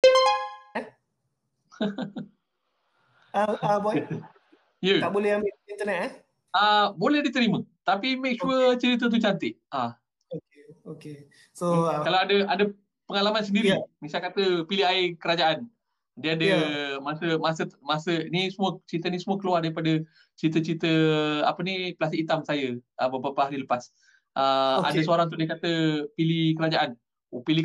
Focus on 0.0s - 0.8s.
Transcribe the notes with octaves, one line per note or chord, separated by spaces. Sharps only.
C5
C6
G#5